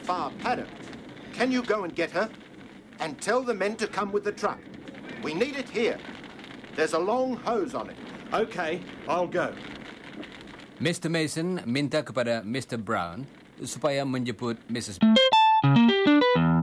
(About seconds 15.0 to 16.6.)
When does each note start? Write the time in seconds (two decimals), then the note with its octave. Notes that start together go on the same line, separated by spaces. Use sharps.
15.02 A3
15.16 C5
15.33 A5
15.64 C#3
15.76 A#3
15.88 G4
16.07 D4
16.21 B4
16.35 E2